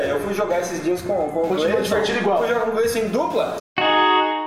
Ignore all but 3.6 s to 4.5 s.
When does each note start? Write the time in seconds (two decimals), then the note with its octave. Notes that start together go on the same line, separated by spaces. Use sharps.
3.78 D#4 F#4 G#4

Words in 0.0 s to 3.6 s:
Eu fui jogar esses dias com, com o Continua divertido igual. Fui jogar com o em dupla.